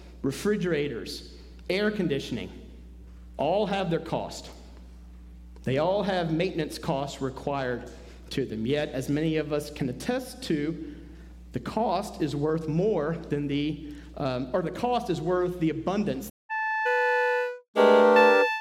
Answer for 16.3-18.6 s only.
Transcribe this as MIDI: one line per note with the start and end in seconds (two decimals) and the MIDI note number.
16.51 17.44 81
16.86 17.55 71
17.76 18.01 56
17.76 18.31 57
17.76 18.41 62
17.76 18.41 67
17.76 18.41 70
17.76 18.44 71
18.16 18.59 81